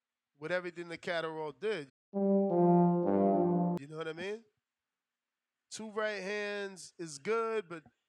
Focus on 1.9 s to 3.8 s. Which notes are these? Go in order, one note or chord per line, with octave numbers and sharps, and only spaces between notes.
G3
F3
G2
F3